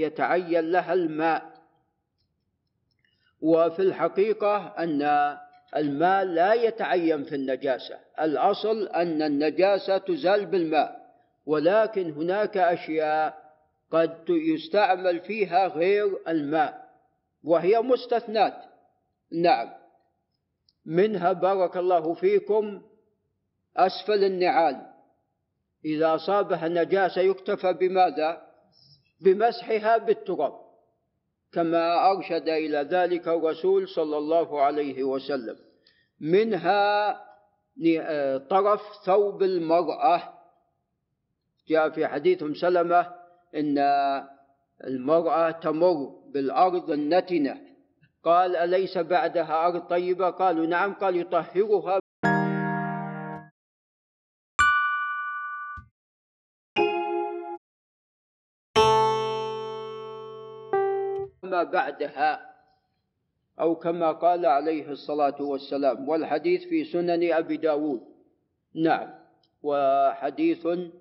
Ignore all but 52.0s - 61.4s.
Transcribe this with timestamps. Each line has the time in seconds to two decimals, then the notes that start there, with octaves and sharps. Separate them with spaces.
52.23 D#3 G3 F5 A#5 G#6
54.59 D6 F#6
56.76 F4 G#4 G#5 D#7 F7
58.76 C3 A3 A5
60.73 G4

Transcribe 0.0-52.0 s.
يتعين لها الماء. وفي الحقيقة أن الماء لا يتعين في النجاسة. الأصل أن النجاسة تزال بالماء. ولكن هناك أشياء قد يستعمل فيها غير الماء وهي مستثنات. نعم. منها بارك الله فيكم أسفل النعال. إذا أصابها نجاسة يكتفى بماذا؟ بمسحها بالتراب كما أرشد إلى ذلك الرسول صلى الله عليه وسلم. منها آه، طرف ثوب المرأة. جاء في حديث سلمة إن المرأة تمر بالأرض النتنة. قال أليس بعدها؟ أرض طيبة قالوا نعم. قال يطهرها